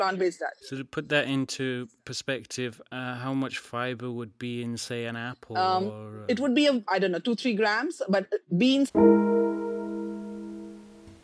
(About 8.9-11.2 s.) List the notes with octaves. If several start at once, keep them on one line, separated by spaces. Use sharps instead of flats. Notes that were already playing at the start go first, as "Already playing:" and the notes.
G#3 E4 A#4